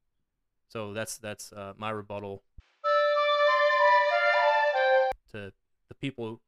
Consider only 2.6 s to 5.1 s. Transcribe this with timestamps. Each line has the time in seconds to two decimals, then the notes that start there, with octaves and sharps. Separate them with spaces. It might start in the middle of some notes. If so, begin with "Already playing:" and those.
2.84 D5 E6
3.16 D6
3.47 C6
3.79 B5
4.10 F5
4.34 B5
4.42 A5
4.73 C5 G5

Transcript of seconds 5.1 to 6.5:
to the people.